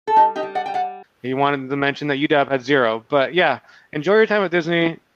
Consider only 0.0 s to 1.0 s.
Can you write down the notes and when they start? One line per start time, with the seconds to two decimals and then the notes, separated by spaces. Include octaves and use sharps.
0.07 A4
0.16 G3 D#4 G4
0.36 D#4 G4
0.43 G3
0.55 D5 F#5
0.66 G3 G5
0.74 D5 F#5